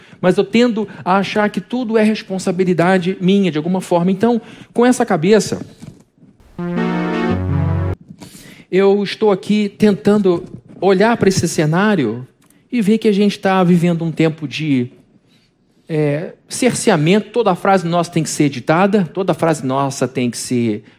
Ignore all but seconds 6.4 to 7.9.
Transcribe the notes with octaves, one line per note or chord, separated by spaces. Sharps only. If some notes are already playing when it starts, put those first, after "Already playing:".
F3
A#3 D#4 F#4 A4
F3
A#3 D#4 F#4 A4
F#2
C#3 E3
F#2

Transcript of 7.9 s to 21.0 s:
eu estou aqui tentando olhar para esse cenário e ver que a gente está vivendo um tempo de é, cerceamento, toda frase nossa tem que ser editada, toda frase nossa tem que ser